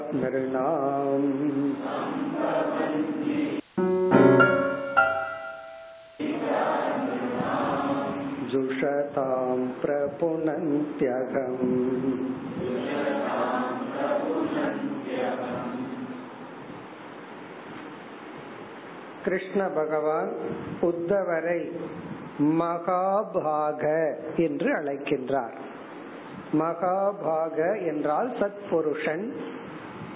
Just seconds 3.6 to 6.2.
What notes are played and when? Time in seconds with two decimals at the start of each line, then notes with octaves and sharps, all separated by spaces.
3.77 F#3
4.11 C3 F#3 G3 A3 C#4
4.40 C#5 D5 F6
4.97 E5 G5 E6 F6